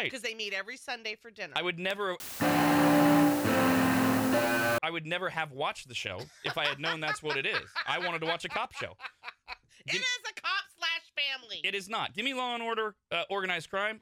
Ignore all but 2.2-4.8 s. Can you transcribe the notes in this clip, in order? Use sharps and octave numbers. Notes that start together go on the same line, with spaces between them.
E3 D4 F4 C5 D5 F#5
A2 A3 C4
F4 D5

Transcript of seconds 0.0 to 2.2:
Because they meet every Sunday for dinner. I would never.